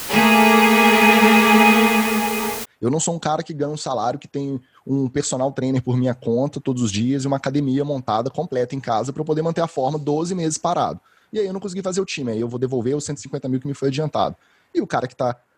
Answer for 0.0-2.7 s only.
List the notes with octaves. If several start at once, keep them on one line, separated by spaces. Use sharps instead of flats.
A3 A#3 G#4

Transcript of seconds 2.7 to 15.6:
Eu não sou um cara que ganha um salário que tem um personal trainer por minha conta todos os dias e uma academia montada completa em casa para poder manter a forma 12 meses parado. E aí eu não consegui fazer o time, aí eu vou devolver os 150 mil que me foi adiantado. E o cara que está